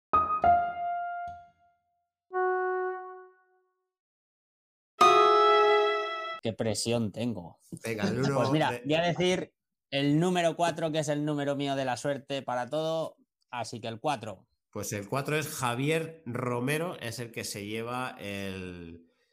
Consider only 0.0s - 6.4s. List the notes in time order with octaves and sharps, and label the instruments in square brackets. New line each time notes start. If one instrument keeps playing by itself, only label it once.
[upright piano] D#6
F5
[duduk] F#4
[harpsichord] F4 F#4 [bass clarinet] G#4 [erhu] E5 [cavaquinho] D#6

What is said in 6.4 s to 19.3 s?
Qué, presión tengo. Venga, el uno, pues mira, voy a decir el número 4, que es el número mío de la suerte para todo, así que el 4. Pues el 4 es Javier Romero, es el que se lleva el,